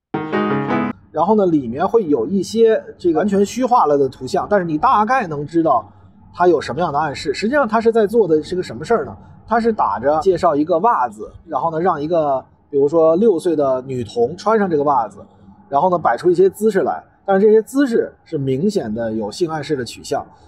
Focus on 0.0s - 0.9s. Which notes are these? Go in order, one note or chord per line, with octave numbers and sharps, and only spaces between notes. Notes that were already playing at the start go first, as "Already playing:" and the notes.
D#3
G#3 D#4 F#4
C#3
G#3 B3 E4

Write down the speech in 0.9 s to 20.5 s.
然后呢，里面会有一些这个完全虚化了的图像，但是你大概能知道它有什么样的暗示。实际上，他是在做的是个什么事儿呢？他是打着介绍一个袜子，然后呢，让一个比如说六岁的女童穿上这个袜子，然后呢，摆出一些姿势来，但是这些姿势是明显的有性暗示的取向。